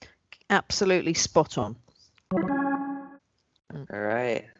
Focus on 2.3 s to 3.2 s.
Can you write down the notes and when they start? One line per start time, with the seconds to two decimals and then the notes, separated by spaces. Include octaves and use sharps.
2.31 F#3
2.37 E4
2.43 F#3
2.48 C#4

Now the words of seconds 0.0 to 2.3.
Absolutely spot on.